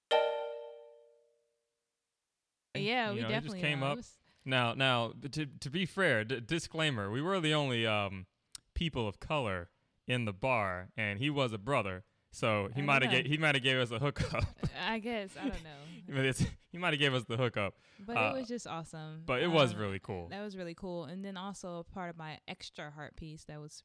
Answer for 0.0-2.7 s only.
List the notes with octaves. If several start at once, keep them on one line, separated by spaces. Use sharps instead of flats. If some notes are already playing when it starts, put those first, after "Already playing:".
A#4 D5 D#5 G5 A5